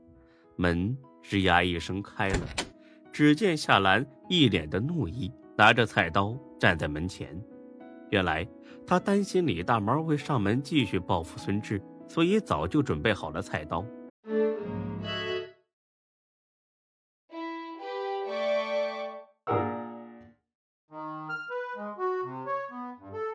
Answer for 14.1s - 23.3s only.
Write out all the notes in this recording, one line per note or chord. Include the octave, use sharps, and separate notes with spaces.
A3 D4
B1 G#2 C#3 F3 G#3 A#3
F#4 A4 D#5 E5 F#6 G#6
E4
G4 B4
A3 D5 E5 G5 C#6 D6
A#2 D4 G#4 A#4 F#5 E6
D#3
F6
B4
G#3
F#4
C3
C#5
B3
G2
A4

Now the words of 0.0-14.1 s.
门吱呀一声开了，只见夏兰一脸的怒意，拿着菜刀站在门前。原来他担心李大毛会上门继续报复孙志，所以早就准备好了菜刀。